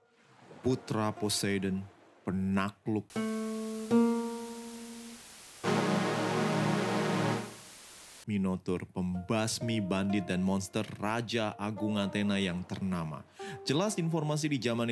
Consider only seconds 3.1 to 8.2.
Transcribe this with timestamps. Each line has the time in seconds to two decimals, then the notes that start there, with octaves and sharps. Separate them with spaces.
3.16 A3
3.91 A#3
5.64 A#2 D#3 F#3 G#3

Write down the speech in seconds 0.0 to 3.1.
Putra Poseidon, penakluk